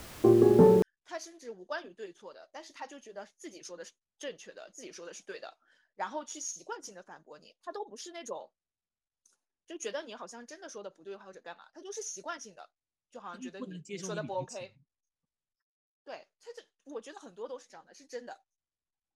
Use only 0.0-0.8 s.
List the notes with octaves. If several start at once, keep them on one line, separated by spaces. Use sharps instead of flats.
A#2 F4 G4
F#4 G#4
F#3 G4 A4